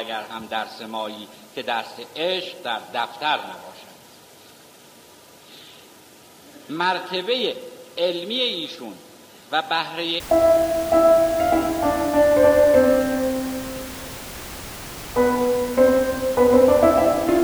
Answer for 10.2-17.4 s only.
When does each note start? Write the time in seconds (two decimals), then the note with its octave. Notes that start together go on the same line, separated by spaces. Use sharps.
10.31 E4 E5
10.92 E4 E5
11.40 F5
11.52 E4 E5
11.83 D4 D5
12.13 D4 D5
12.36 C5
12.43 D4 D5
12.74 C4 C5
15.16 B3 B4
15.77 C4 C5
16.37 B3 B4
16.53 C4 C5
16.68 D4 D5
16.82 E4 E5
16.98 E4 E5
17.28 F4 F5